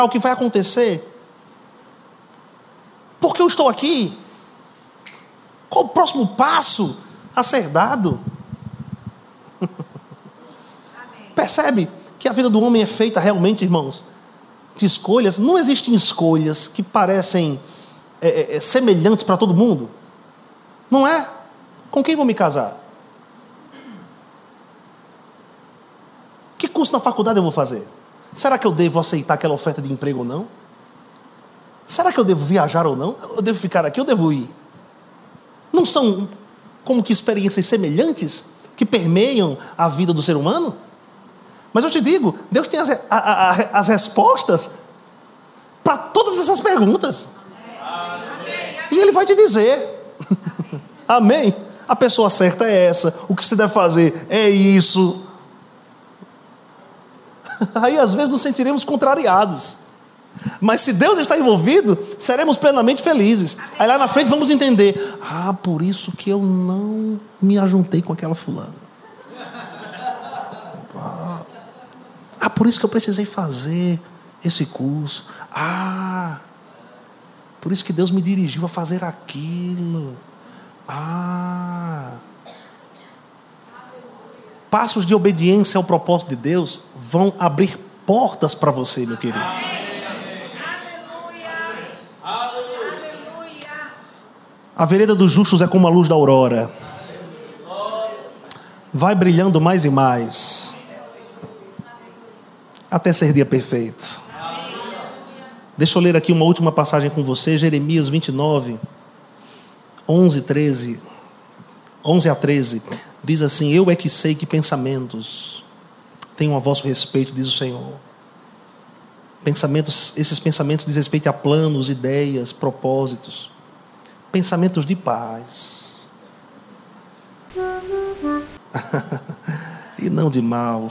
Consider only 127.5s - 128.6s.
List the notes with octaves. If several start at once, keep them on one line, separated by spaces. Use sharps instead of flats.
F#4
G4
D4